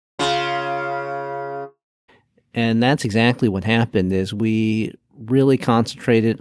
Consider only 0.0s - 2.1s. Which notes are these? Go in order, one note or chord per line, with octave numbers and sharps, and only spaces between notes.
C#3 F4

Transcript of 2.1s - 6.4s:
And that's exactly what happened is we really concentrated